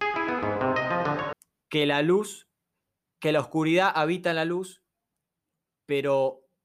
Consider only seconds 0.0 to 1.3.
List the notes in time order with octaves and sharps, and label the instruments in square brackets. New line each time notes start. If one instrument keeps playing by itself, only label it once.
[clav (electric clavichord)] G#4
E4
B3
G#2
C3
D#5
F3
D3
C#5